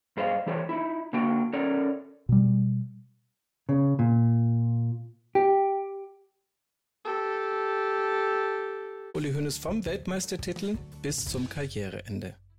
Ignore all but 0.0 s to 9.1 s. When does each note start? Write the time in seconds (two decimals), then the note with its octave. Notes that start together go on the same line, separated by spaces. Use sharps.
0.17 G2 G#4 C5 D#5 F5
0.46 E3 A3 G4 C5 C#5
0.69 D#4 E4
1.13 D3 A#3 F#4 G5
1.53 C#4 A4 A#4 C#5 D5
2.29 B2 G3
3.69 C#3
3.99 A#2
5.35 G4
7.05 G4 A4